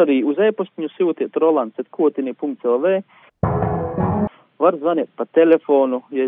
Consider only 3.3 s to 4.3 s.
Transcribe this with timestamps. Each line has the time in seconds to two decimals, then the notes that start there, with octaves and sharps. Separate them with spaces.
3.43 E2 C#3
3.62 E2
3.74 E3
3.98 F#2 E3 F#3
4.12 G#3 A3